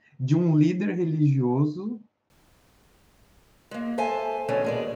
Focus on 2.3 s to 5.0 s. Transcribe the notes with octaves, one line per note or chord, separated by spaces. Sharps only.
G#3 A#3
A4 C5 E5 G#5 A5
B2 D3 E3 G#3 A3 C#4
A#2 G#3 D5